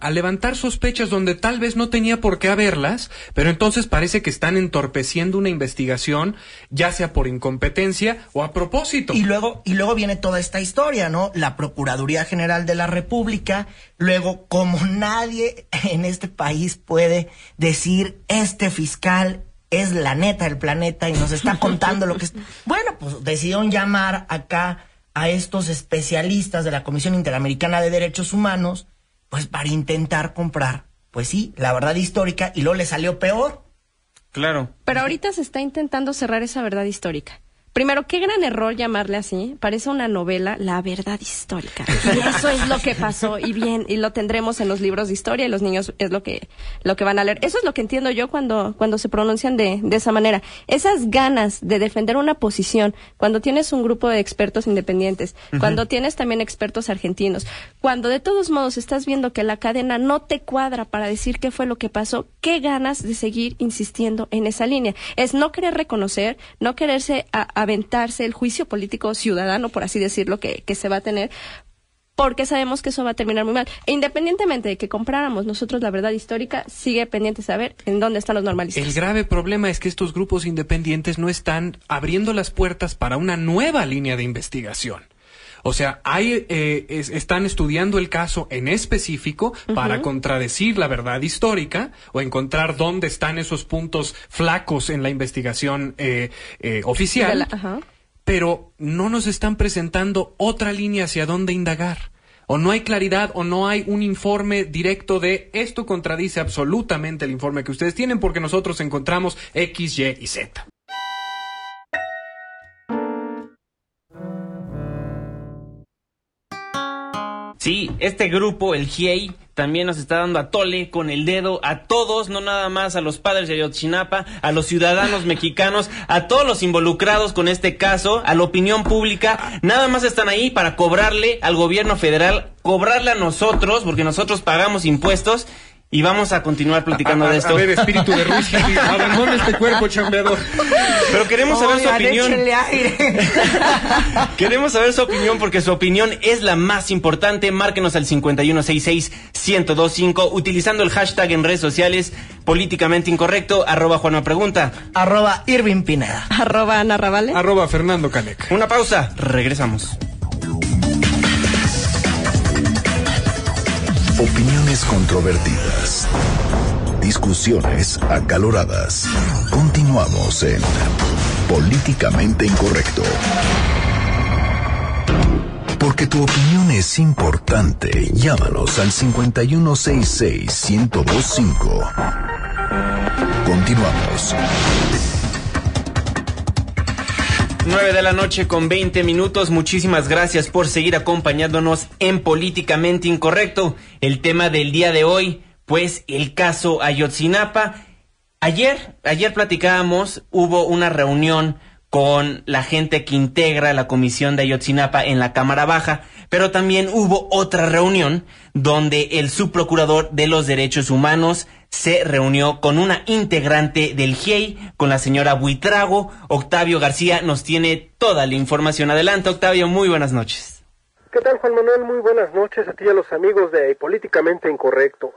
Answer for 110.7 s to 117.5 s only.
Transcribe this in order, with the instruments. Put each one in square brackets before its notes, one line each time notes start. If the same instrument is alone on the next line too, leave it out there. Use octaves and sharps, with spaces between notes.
[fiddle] G5 B5
[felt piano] E5 F#5 F#6 A#6 E7
A#3 B3 D4 A4
[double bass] E3 F#3
A1 D3
[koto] G4
C#4
G#3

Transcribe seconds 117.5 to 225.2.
Sí, este grupo, el GIEI, también nos está dando a tole con el dedo a todos, no nada más a los padres de Ayotzinapa, a los ciudadanos mexicanos, a todos los involucrados con este caso, a la opinión pública, nada más están ahí para cobrarle al gobierno federal, cobrarle a nosotros, porque nosotros pagamos impuestos y vamos a continuar platicando de esto. A ver, espíritu de Ruiz, abandona este cuerpo chambeador. Pero queremos saber su opinión. queremos saber su opinión porque su opinión es la más importante. Márquenos al 5166-1025 utilizando el hashtag en redes sociales políticamente incorrecto, arroba Juanma Pregunta. Arroba Irving Pineda. Arroba Ana Ravale. Arroba Fernando Canec. Una pausa, regresamos. Opiniones controvertidas. Discusiones acaloradas. Continuamos en Políticamente Incorrecto. Porque tu opinión es importante. Llámanos al 5166-1025. Continuamos. 9 de la noche con 20 minutos. Muchísimas gracias por seguir acompañándonos en Políticamente Incorrecto. El tema del día de hoy, pues el caso Ayotzinapa. Ayer, ayer platicábamos, hubo una reunión con la gente que integra la comisión de Ayotzinapa en la Cámara Baja, pero también hubo otra reunión donde el subprocurador de los derechos humanos se reunió con una integrante del GIEI, con la señora Buitrago. Octavio García nos tiene toda la información. Adelante, Octavio, muy buenas noches. ¿Qué tal, Juan Manuel? Muy buenas noches a ti y a los amigos de Políticamente Incorrecto.